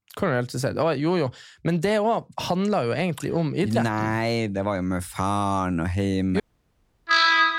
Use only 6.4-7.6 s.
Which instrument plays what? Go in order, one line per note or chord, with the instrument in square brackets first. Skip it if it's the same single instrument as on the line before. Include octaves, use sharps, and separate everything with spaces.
[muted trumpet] E4 [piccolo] D#6